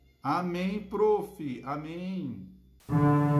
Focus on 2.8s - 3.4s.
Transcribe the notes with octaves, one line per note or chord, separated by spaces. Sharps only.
D3